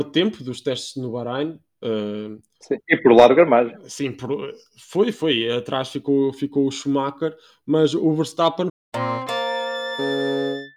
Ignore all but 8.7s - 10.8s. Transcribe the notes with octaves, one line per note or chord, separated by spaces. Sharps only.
A#2 C4
A#3 C5 A6
C#3 B4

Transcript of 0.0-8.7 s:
tempo dos testes no Bahrein. Uh, sim, e por larga margem. Sim, por, foi, foi. Atrás ficou, ficou o Schumacher, mas o Verstappen